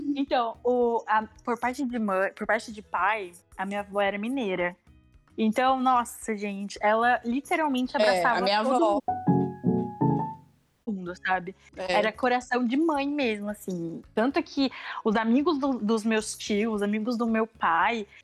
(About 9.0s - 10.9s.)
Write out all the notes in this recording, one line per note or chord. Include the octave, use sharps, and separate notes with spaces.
F#5
C#3 F#3 A3 G#5
B2 F#3 A3
C#3 E3 A3 A5
G#5
A5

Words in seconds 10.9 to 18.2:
mundo, sabe? É, Era coração de mãe mesmo, assim. Tanto que os amigos do- dos meus tios, os amigos do meu pai,